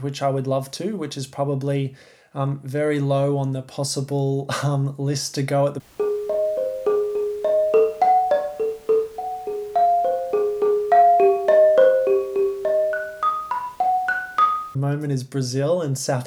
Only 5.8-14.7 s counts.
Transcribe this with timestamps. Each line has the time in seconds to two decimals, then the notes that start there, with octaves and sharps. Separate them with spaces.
6.00 G#4
6.29 D#5
6.57 C5
6.86 G#4
7.15 G#4
7.44 D#5
7.74 A4
8.02 F#5
8.31 D5
8.60 A4
8.89 A4
9.18 F#5
9.47 G#4
9.76 F5
10.05 C5
10.33 G#4
10.62 G#4
10.92 F5
11.20 G4
11.48 D#5
11.78 C5
12.07 G4
12.36 G4
12.65 D#5
12.93 F#6
13.23 D#6
13.51 B5
13.80 F#5
14.08 F#6
14.38 D#6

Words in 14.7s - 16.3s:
moment is Brazil and South